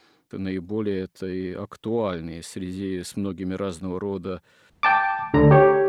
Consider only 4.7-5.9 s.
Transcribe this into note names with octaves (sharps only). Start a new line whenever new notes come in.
G5 A5 D6
D2 D3 A#5
G4 C#5